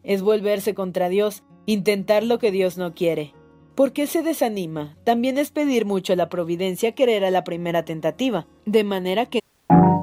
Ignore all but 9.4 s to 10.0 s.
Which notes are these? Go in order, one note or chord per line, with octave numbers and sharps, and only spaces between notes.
G2 D3 F3 F#5 G#5
A#5